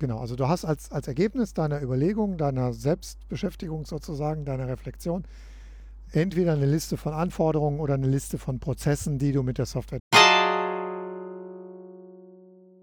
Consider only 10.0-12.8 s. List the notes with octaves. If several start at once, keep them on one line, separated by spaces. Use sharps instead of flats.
F#3 F4 G#4 D5 D#5 A5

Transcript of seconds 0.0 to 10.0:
Genau, also du hast als, als Ergebnis deiner Überlegung, deiner Selbstbeschäftigung sozusagen, deiner Reflexion, entweder eine Liste von Anforderungen oder eine Liste von Prozessen, die du mit der Software